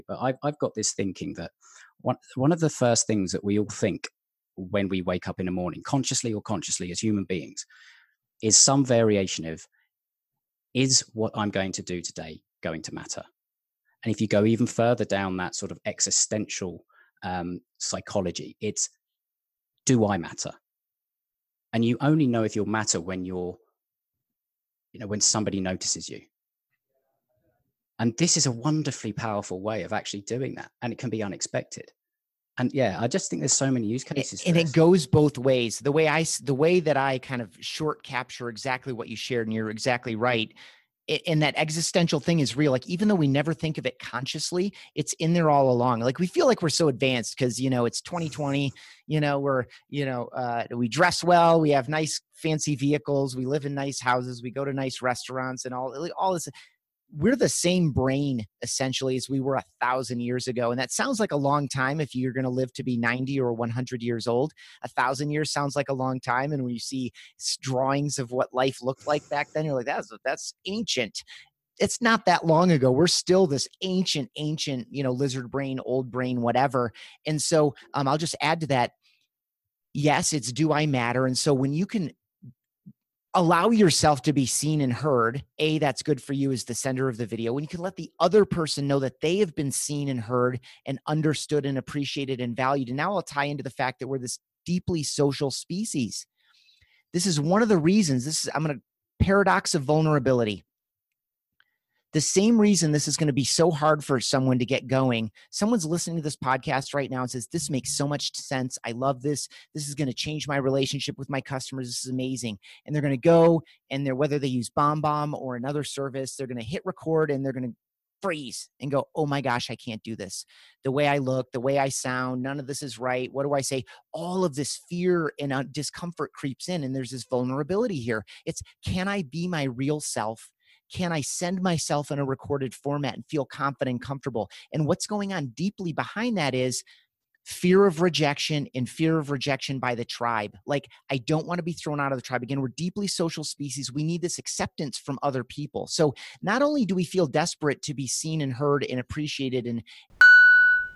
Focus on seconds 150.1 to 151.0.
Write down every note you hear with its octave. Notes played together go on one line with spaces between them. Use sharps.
F#6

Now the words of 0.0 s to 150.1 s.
But I've I've got this thinking that one one of the first things that we all think when we wake up in the morning, consciously or consciously as human beings, is some variation of is what I'm going to do today going to matter? And if you go even further down that sort of existential um, psychology, it's do I matter? And you only know if you'll matter when you're you know when somebody notices you. And this is a wonderfully powerful way of actually doing that and it can be unexpected. And yeah i just think there's so many use cases and it goes both ways. The way i the way that i kind of short capture exactly what you shared and you're exactly right and that existential thing is real like even though we never think of it consciously it's in there all along. Like we feel like we're so advanced because you know it's 2020 you know we're you know uh, we dress well we have nice fancy vehicles we live in nice houses we go to nice restaurants and all all this we're the same brain essentially as we were a thousand years ago. And that sounds like a long time if you're going to live to be 90 or 100 years old. A thousand years sounds like a long time. And when you see drawings of what life looked like back then, you're like, that's, that's ancient. It's not that long ago. We're still this ancient, ancient, you know, lizard brain, old brain, whatever. And so um, I'll just add to that. Yes, it's do I matter? And so when you can allow yourself to be seen and heard. A that's good for you as the sender of the video And you can let the other person know that they have been seen and heard and understood and appreciated and valued. And now i'll tie into the fact that we're this deeply social species. This is one of the reasons this is i'm going to paradox of vulnerability the same reason this is going to be so hard for someone to get going. Someone's listening to this podcast right now and says, This makes so much sense. I love this. This is going to change my relationship with my customers. This is amazing. And they're going to go and they're, whether they use BombBomb or another service, they're going to hit record and they're going to freeze and go, oh my gosh, I can't do this. The way I look, the way I sound, none of this is right. What do I say? All of this fear and uh, discomfort creeps in, and there's this vulnerability here. It's can I be my real self can I send myself in a recorded format and feel confident and comfortable? And what's going on deeply behind that is fear of rejection and fear of rejection by the tribe. Like, I don't want to be thrown out of the tribe. Again, we're deeply social species. We need this acceptance from other people. So, not only do we feel desperate to be seen and heard and appreciated, and